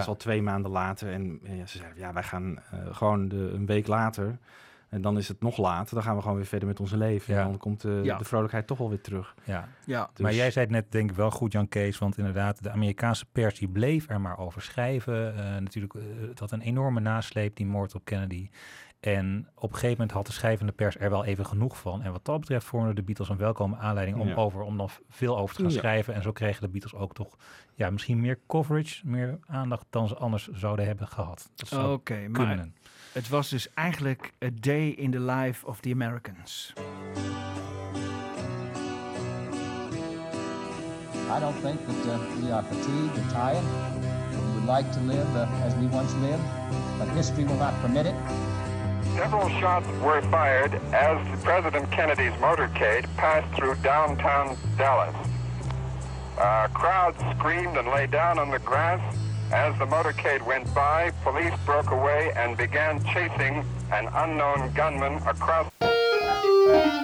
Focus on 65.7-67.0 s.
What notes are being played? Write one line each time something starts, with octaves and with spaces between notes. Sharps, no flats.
A#4 F5
G#4
F5
G5
G4
D#5
D#4 F5
D4